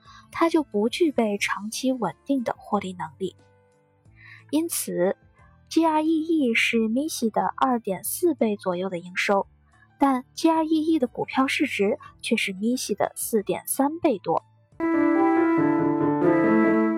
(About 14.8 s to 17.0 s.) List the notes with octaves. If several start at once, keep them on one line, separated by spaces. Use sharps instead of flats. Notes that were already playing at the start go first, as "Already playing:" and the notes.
Already playing: E4
D4
G4
F4
D3
D3
D3
F3 E4
A3
A3